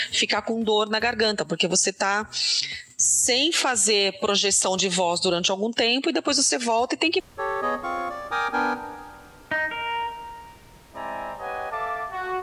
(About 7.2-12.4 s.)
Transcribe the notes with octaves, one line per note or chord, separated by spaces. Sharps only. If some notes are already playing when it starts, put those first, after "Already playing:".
G4 A4 C#5
B3 G#4 C#5 D#5
C4 F4 F5 C#6
D5
A#4 G5 G#5 A#5 D6 D#6
B3 D4 A#4 G5 G#5
D#4
A#4
G#3 C4 E4 D5 G#5 A#5
G4 B4 C#5 D#5 F#5 G#5
A4 E5 F5 A5 D6
F#4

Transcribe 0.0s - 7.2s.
ficar com dor na garganta porque você está sem fazer projeção de voz durante algum tempo e depois você volta e tem que